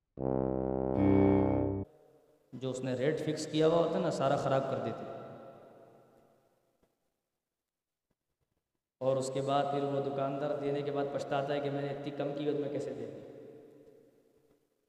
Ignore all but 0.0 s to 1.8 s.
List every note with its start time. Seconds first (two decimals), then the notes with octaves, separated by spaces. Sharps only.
0.18 C2
0.95 G2